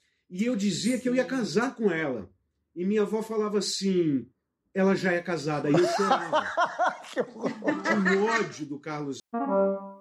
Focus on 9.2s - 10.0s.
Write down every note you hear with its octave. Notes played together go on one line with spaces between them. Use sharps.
A#3
C#4
G3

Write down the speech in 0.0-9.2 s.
E eu dizia que eu ia casar com ela. E minha avó falava assim: ela já é casada. E eu chorava. um ódio do Carlos